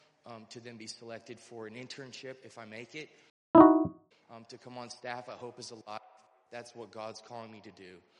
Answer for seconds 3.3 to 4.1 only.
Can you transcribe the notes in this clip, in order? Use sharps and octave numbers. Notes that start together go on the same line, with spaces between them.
D#4 E4 F#4